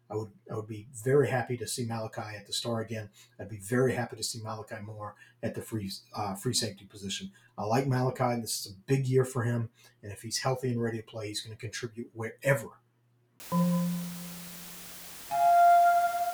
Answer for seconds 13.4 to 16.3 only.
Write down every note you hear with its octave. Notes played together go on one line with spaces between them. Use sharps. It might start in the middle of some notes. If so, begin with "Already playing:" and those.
F3
F5 G#5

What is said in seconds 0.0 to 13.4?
I would I would be very happy to see Malachi at the Star again. I'd be very happy to see Malachi Moore at the free uh, free safety position. I like Malachi. This is a big year for him, and if he's healthy and ready to play, he's going to contribute wherever